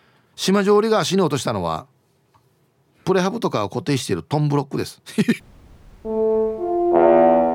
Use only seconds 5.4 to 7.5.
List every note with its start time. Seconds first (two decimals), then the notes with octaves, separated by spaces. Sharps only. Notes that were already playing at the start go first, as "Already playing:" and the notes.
6.05 A3
6.59 F4
6.93 E2